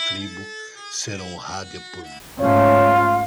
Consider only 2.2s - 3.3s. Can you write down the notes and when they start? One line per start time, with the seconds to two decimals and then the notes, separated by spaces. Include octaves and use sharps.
2.40 G#2 A3 C#4 F4 C#5 F5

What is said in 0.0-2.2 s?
tribo ser honrada por